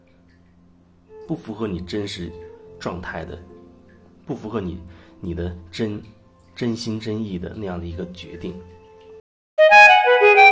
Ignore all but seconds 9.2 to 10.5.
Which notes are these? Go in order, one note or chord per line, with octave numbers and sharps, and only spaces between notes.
D#5
G#5
F#5
B4
G#4
G5